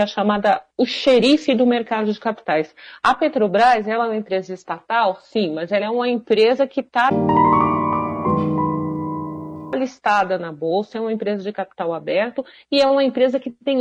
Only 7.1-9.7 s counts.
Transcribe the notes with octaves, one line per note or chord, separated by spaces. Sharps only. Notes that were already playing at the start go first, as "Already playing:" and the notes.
Already playing: G2 D#3 G3 A#3
A#5
B5
C6
C#6
D6
D6
F#2 D#3 G#3 B3 C6
B5